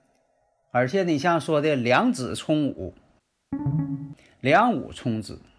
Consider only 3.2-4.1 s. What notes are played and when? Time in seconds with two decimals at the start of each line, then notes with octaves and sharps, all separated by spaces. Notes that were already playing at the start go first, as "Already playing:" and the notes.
3.53 C#4
3.59 D4
3.66 C#3
3.72 D#3
3.79 C#4